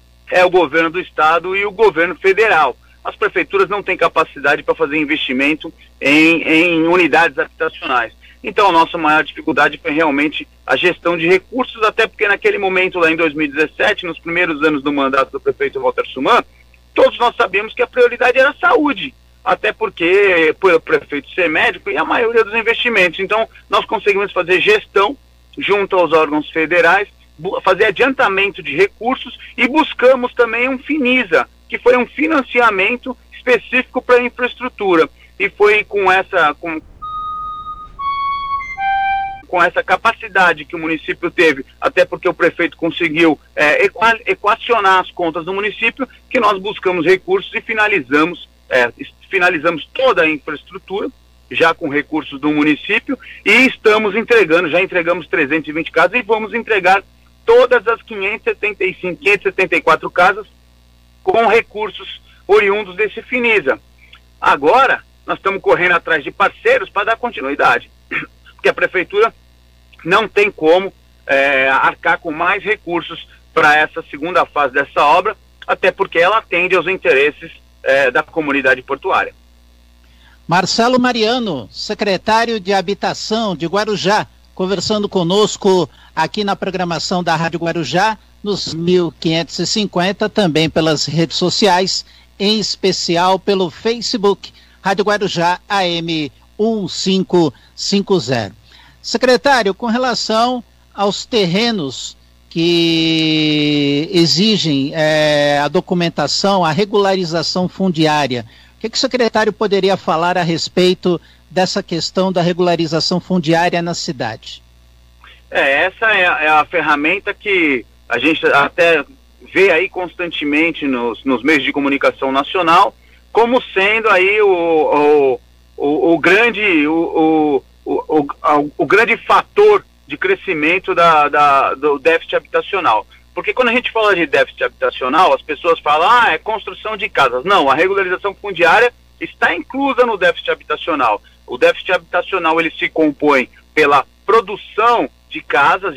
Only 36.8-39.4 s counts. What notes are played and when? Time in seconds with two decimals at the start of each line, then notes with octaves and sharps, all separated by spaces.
37.02 D#6
37.99 C#6
38.60 C7
38.77 G5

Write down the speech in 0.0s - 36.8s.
é o governo do estado e o governo federal. as prefeituras não têm capacidade para fazer investimento em, em unidades habitacionais. Então, a nossa maior dificuldade foi realmente a gestão de recursos, até porque naquele momento, lá em 2017, nos primeiros anos do mandato do prefeito Walter Suman, todos nós sabíamos que a prioridade era a saúde, até porque o prefeito ser médico e a maioria dos investimentos. Então, nós conseguimos fazer gestão junto aos órgãos federais, fazer adiantamento de recursos e buscamos também um FINISA, que foi um financiamento específico para a infraestrutura. E foi com essa, com,